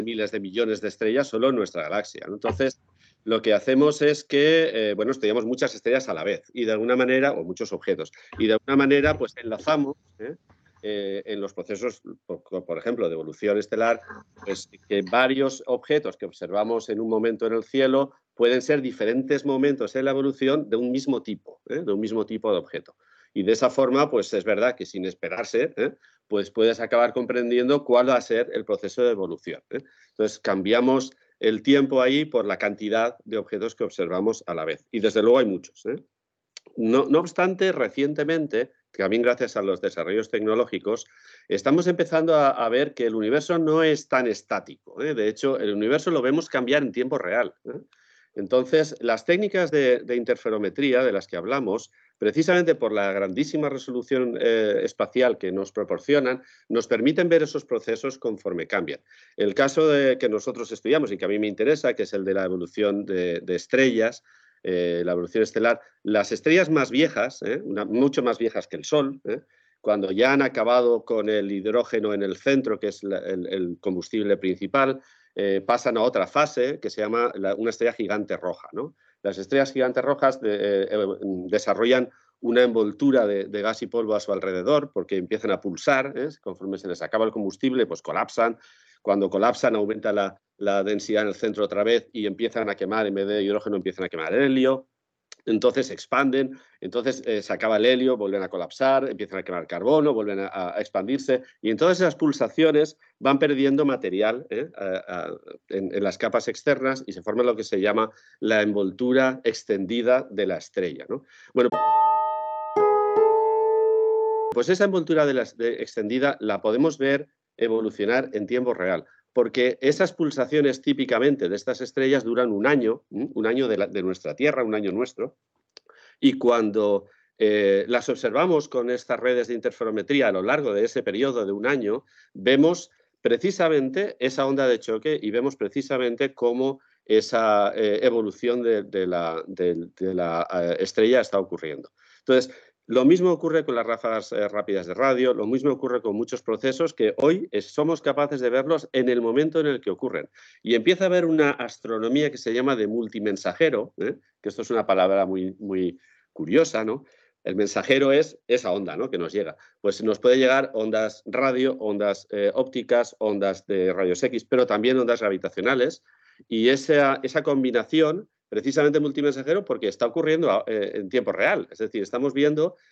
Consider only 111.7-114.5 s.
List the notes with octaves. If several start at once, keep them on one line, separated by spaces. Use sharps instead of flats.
D#5 A5
G#4 B4
A4